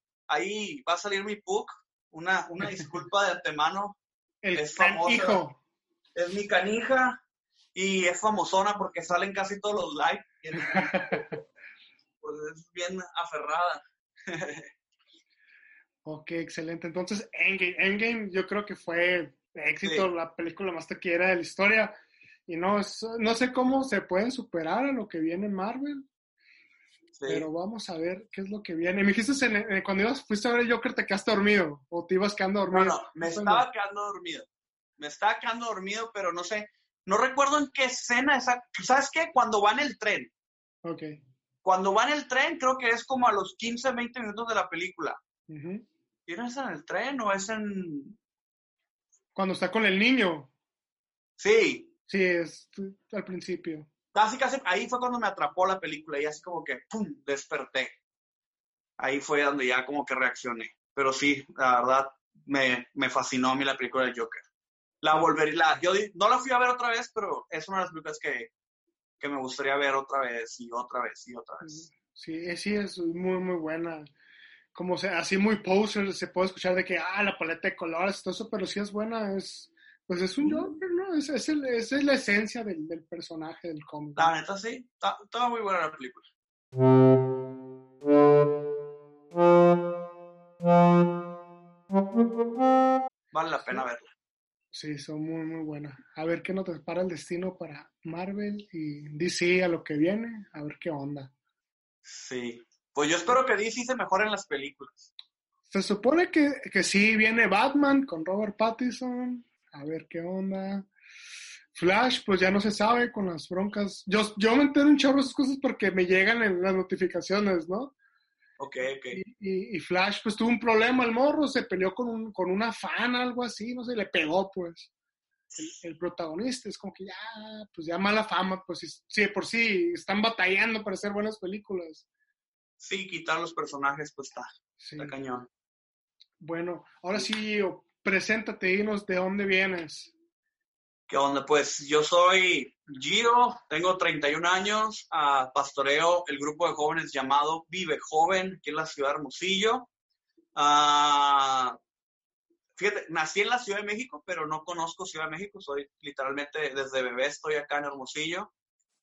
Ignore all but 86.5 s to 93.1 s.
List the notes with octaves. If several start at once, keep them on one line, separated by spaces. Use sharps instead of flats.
C3
D3
F3
F3
G3
A#3
A#3
C4